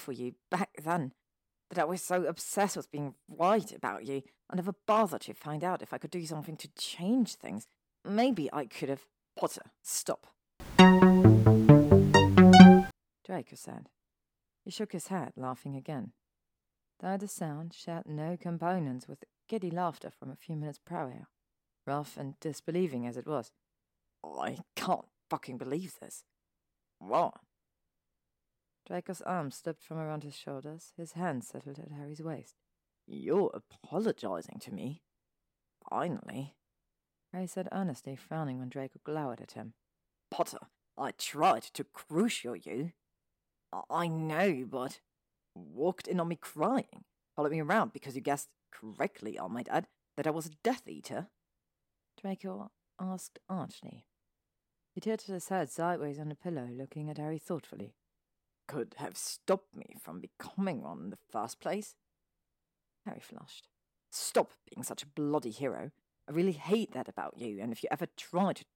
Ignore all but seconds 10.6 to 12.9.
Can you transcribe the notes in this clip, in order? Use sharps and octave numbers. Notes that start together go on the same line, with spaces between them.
F#3 A#5
F#3
A2
A2
D3
G2
G2 A#5
F#3
F#5
F#3 G5